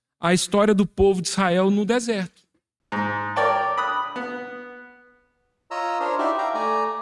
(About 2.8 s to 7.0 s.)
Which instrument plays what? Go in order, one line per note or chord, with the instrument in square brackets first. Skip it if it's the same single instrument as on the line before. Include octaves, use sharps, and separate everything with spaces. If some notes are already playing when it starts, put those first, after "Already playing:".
[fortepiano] G#2
A#4 C#5 D5 G5 A5
B5 D#6 F#6
B3
[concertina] F4 C#5 D#5 A#5 E6
D4 A#4 C5 C#5
D#4 E4 F#4 G4 D5 E5
E5 F5 G5 A#5
A3 D5 G#5 A#5